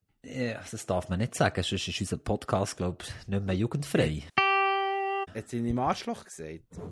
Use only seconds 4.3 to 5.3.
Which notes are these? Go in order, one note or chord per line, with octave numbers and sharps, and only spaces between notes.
G4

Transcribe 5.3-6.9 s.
Hat sie ihn im Arschloch gesagt?